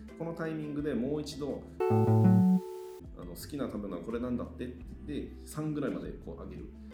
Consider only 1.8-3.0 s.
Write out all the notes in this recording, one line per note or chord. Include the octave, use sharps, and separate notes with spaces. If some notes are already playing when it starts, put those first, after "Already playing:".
Already playing: F#4 A4
A2
A2
F#3